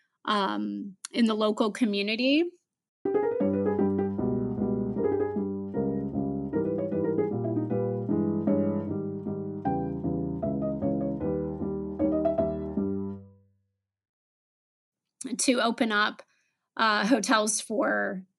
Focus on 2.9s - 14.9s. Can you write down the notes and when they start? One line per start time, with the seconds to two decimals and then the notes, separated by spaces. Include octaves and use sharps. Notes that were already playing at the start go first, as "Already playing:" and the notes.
3.05 G4
3.14 G#4
3.23 A#4
3.31 B4
3.40 G2 G3 C#5
3.53 B4
3.66 G#4
3.79 G2 G3 G4
3.98 G4
4.18 C#2 B2 G3
4.57 C#2 B2 G3
4.96 G2 G3 A#4
5.04 G#4
5.12 G4
5.20 G#4
5.36 G2 G3
5.74 C#2 C#3 G3 A#4
6.13 C#2 C#3 G3
6.52 G#2 E3 G3 A#4
6.65 B4
6.78 C#5
6.91 G#2 E3 G3 B4
7.04 A#4
7.18 G#4
7.31 A#2 G3
7.44 E4
7.56 D#4
7.70 A#2 G3 B4
8.09 G2 E3 G#3
8.47 G2 E3 G#3 C#5
8.86 G#2 D#3 G3
9.25 G#2 D#3 G3
9.64 E2 C#3 E3 G3 G5
10.03 E2 C#3 E3 G3
10.42 C#2 C#3 E3 E5
10.62 D#5
10.81 C#2 C#3 E3 C#5
11.01 C#5
11.20 D#2 D#3 G3 B4
11.59 D#2 D#3 G3
11.99 D#2 D#3 G3 C#5
12.12 D#5
12.25 E5
12.38 D#2 D#3 G3 E5
12.77 G2 G3